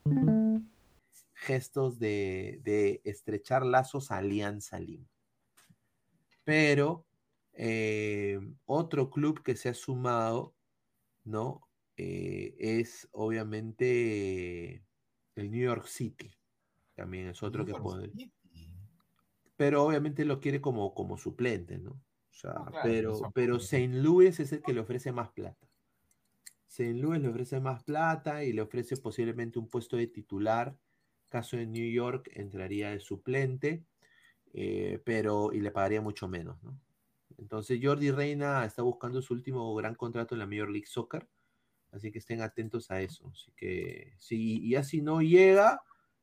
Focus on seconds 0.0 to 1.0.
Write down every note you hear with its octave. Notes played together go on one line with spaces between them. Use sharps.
D3
C#4
C4
D#3
A3